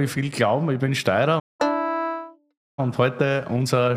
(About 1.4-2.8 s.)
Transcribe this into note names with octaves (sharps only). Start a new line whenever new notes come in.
D4 E4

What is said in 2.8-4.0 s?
und heute unser